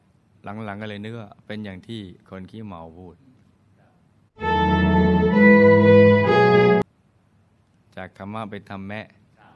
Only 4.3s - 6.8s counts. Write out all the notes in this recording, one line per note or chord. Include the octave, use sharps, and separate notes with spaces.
E2 D#3 F#3 A3 A4
A4
G#2 E3 G#3 B4
B4
B2 F#3 A3 G#4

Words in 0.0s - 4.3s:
หลังๆก็เลยนึกว่าเป็นอย่างที่คนขี้เมาพูด